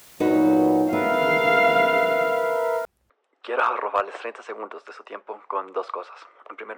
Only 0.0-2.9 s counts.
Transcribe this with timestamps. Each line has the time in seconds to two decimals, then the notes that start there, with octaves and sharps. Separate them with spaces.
0.20 A#2 F#3 B3 D#4 F#4 B4
0.93 B3 A#4 B4 E5 F5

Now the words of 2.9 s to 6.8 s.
Quiero robarles 30 segundos de su tiempo con dos cosas. En primer